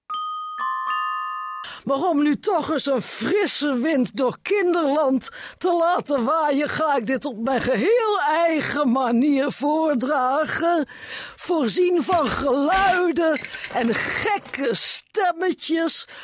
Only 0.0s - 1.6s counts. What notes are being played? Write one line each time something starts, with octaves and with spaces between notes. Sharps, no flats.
D#6 G7
C6 D6 A6
C#6 D#6 A6 F7